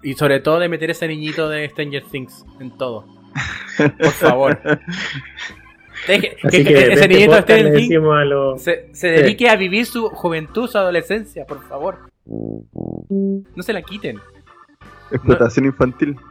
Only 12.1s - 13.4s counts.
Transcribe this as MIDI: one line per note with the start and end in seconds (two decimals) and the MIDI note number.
12.28 12.56 33
12.74 12.97 28
13.10 13.35 55